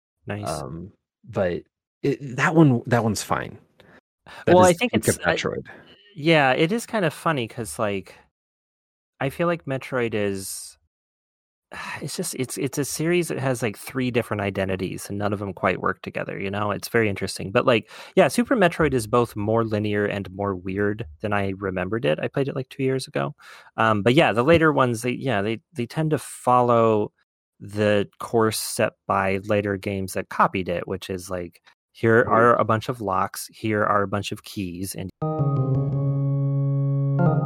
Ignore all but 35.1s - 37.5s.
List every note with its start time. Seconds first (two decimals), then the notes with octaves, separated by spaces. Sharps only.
35.22 D#3
35.39 C#3
35.57 C3
35.75 C#3
35.93 C#3
37.19 F3
37.26 D#3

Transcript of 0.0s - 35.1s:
Nice. Um, but it, that one, that one's fine. That well, I think it's Metroid. I, yeah, it is kind of funny because like I feel like Metroid is it's just it's it's a series that has like three different identities and none of them quite work together you know? It's very interesting but like yeah super metroid is both more linear and more weird than i remembered it. I played it like two years ago um, but yeah the later ones they yeah they they tend to follow the course set by later games that copied it which is like here are a bunch of locks here are a bunch of keys and